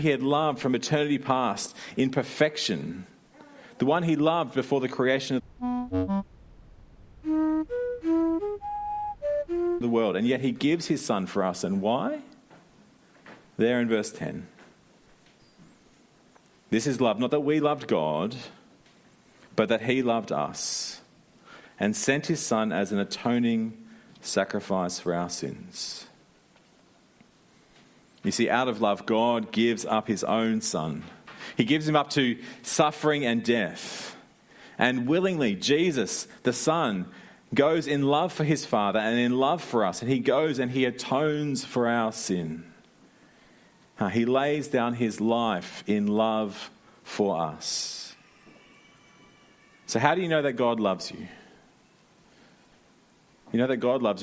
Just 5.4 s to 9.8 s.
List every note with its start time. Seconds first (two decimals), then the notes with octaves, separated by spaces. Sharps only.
5.61 B3
5.92 F#2
6.08 G3
7.25 D#4
7.69 B4
8.03 E4
8.40 G#4
8.61 G#5
9.22 D5
9.48 F4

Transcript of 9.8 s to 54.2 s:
the world, and yet He gives His Son for us. And why? There in verse 10. This is love, not that we loved God, but that He loved us and sent His Son as an atoning sacrifice for our sins. You see, out of love, God gives up his own son. He gives him up to suffering and death. And willingly, Jesus, the Son, goes in love for his Father and in love for us. And he goes and he atones for our sin. Uh, he lays down his life in love for us. So, how do you know that God loves you? You know that God loves